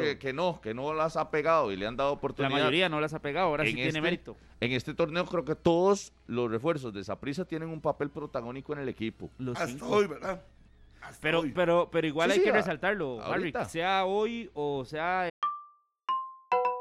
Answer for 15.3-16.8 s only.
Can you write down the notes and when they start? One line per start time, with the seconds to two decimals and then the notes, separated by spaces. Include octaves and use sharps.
15.43 D6
16.09 C6
16.52 B4 F#5 B5
16.65 B5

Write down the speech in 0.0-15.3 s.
que, que no, que no las ha pegado y le han dado La oportunidad. mayoría no las ha pegado, ahora sí En tiene este- mérito. En este torneo creo que todos los refuerzos de Saprissa tienen un papel protagónico en el equipo. Los Hasta cinco. hoy, ¿verdad? Hasta Pero, hoy. pero, pero igual Sí, hay sí, que a- resaltarlo, Harry, que sea hoy o sea